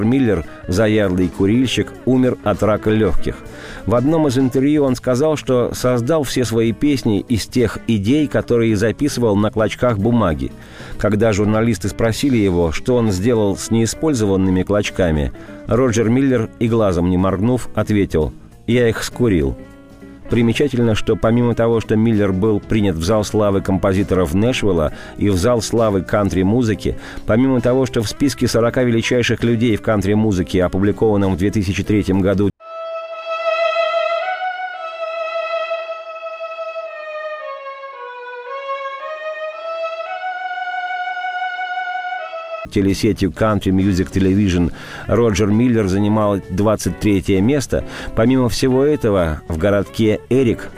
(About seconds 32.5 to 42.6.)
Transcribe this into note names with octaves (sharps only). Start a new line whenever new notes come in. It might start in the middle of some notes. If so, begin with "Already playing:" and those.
E5
E5
F#5
E5
E5
D#5
C#5
B4
C#5
D#5
E5
F#5
E5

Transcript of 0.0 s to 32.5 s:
Миллер, заядлый курильщик, умер от рака легких. В одном из интервью он сказал, что создал все свои песни из тех идей, которые записывал на клочках бумаги. Когда журналисты спросили его, что он сделал с неиспользованными клочками, Роджер Миллер и глазом не моргнув ответил «Я их скурил». Примечательно, что помимо того, что Миллер был принят в зал славы композиторов Нэшвилла и в зал славы кантри-музыки, помимо того, что в списке 40 величайших людей в кантри-музыке, опубликованном в 2003 году